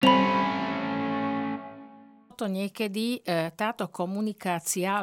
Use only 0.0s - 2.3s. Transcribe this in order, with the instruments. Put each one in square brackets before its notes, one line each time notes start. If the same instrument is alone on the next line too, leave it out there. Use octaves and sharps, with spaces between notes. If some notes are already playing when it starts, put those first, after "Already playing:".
[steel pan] G3 C4 [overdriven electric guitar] A3 C#4 [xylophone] B5 F7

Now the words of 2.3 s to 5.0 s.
to niekedy, e, táto komunikácia